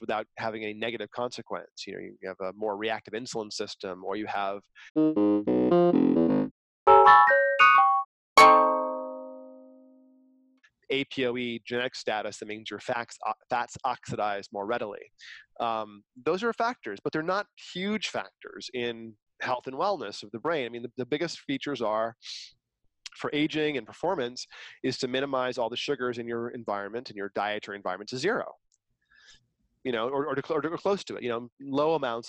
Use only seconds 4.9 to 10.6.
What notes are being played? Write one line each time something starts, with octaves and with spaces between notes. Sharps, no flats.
D#3
G#2
B1
F3
F1
E2
G#1
G4 A4 C#5 G#5 A#5 E6
G#5 B5 C#6 E6 A6
C#5 G6 A#6
C#6 D#6 F#6 C#7 D#7 F7
G5 C#6
C4 D#4 A4 C#6